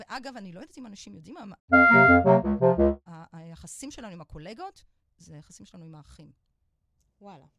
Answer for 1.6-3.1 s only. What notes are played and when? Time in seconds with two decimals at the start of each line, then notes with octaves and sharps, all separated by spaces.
1.72 F2 F5
1.90 C3 F#3 A#3
2.08 F2
2.25 C3 F#3 A#3
2.43 C#2
2.60 C3 F3
2.78 C#2